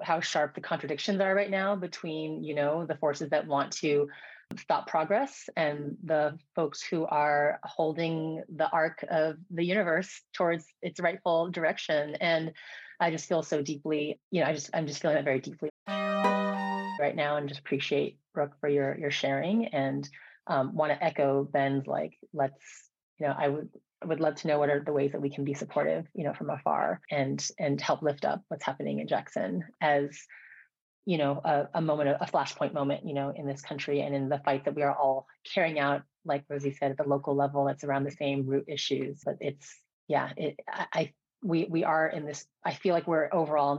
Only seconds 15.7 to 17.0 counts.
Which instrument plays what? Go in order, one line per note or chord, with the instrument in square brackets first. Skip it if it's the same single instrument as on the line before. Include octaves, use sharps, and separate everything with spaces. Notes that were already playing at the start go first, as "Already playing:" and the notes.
[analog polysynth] G3 [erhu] D#5
[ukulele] B4
[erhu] A#5